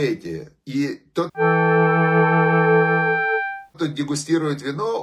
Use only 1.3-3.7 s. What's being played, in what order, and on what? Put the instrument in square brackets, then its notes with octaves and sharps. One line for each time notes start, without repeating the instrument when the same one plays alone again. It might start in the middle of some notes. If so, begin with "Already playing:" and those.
[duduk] E3 [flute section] A4 [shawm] G5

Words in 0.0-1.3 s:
эти. И тот,